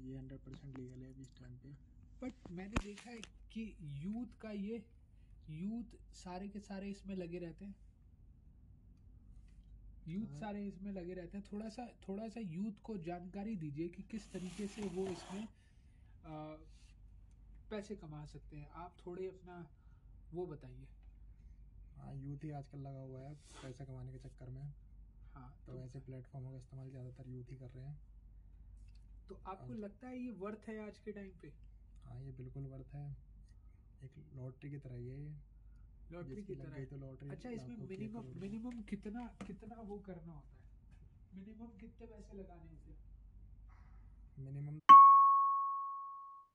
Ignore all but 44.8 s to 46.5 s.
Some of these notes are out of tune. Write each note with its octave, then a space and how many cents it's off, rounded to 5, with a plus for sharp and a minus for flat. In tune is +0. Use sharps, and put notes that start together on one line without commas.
C#6 -15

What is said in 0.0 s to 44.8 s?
जी हंड्रेड परसेंट लीगल है अभी इस टाइम पे। बट मैंने देखा है कि यूथ का ये यूथ सारे के सारे इसमें लगे रहते हैं। यूथ हाँ। सारे इसमें लगे रहते हैं। थोड़ा सा थोड़ा सा यूथ को जानकारी दीजिए कि किस तरीके से वो इसमें आ, पैसे कमा सकते हैं। आप थोड़े अपना वो बताइए। हाँ यूथ ही आजकल लगा हुआ है पैसा कमाने के चक्कर में। हाँ तो, तो ऐसे प्लेटफॉर्मों का इस्तेमाल ज़्यादातर यूथ ही कर रहे हैं। तो आपको लगता है ये वर्थ है आज के टाइम पे? हाँ ये बिल्कुल वर्थ है। एक लॉटरी की तरह ये। लॉटरी की तरह तो लॉटरी अच्छा इसमें मिनिमम मिनिमम कितना कितना वो करना होता है? मिनिमम कितने पैसे लगाने होते हैं? मिनिमम